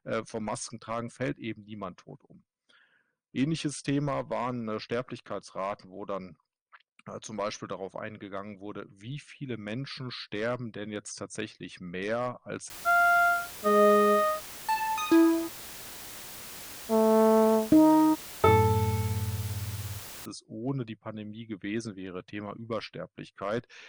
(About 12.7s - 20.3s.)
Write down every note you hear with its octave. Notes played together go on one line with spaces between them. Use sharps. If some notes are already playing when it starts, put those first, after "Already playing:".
F5
G#3 D#5
A5
D#6
E4
A3
D#4
F#2 A2 A4